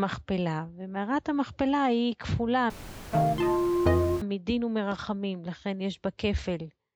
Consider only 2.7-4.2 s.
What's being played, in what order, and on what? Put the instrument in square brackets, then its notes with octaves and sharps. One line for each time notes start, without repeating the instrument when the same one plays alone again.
[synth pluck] C3 D#3 A3 [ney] F5
[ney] F4 [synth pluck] D#5 A5 C6
[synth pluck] F2 E3 D#5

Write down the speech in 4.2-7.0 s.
מדין ומרחמים, לכן יש בה כפל.